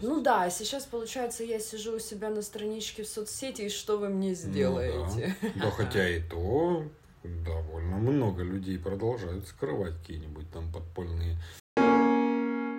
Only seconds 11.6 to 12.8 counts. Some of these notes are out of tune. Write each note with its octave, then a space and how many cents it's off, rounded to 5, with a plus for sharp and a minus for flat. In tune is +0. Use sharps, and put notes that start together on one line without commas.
A#3 +15 C#4 +0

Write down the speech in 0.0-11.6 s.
есть. Ну да, а сейчас, получается, я сижу у себя на страничке в соцсети, и что вы мне сделаете? Ну, да. да, хотя и то довольно много людей продолжают скрывать какие-нибудь там подпольные